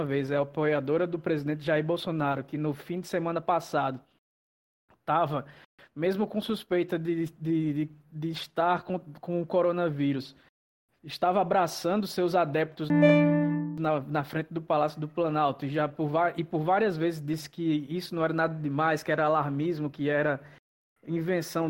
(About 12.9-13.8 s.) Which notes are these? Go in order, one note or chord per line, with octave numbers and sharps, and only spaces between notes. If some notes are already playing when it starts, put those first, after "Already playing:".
Already playing: E3 D4
D5